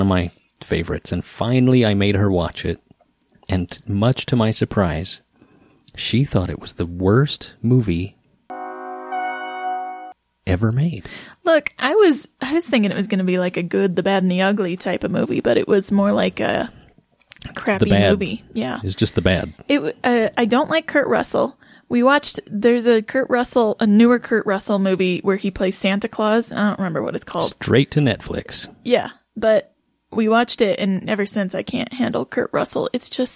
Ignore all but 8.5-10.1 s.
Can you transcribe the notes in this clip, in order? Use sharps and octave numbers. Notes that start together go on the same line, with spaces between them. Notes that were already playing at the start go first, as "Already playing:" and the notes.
Already playing: C4 D#4 F#4 F#5
F#5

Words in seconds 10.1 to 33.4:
ever made. Look, I was I was thinking it was going to be like a good, the bad, and the ugly type of movie, but it was more like a crappy movie. Yeah, It's just the bad. it. Uh, I don't like Kurt Russell. We watched. There's a Kurt Russell, a newer Kurt Russell movie where he plays Santa Claus. I don't remember what it's called. Straight to Netflix. Yeah, but we watched it, and ever since I can't handle Kurt Russell. It's just